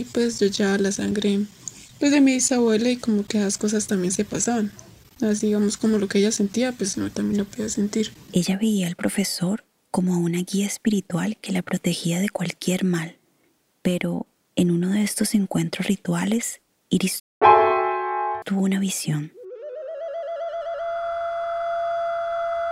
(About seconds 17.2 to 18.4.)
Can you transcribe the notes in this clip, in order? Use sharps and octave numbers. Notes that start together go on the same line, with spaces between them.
F#4 A4 E5 G5 G#5 C6